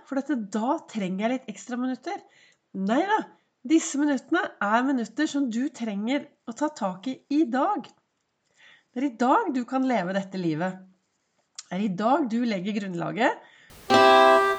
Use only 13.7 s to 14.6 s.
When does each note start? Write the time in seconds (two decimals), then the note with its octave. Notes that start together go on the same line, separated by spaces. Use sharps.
13.90 C4 E4 G4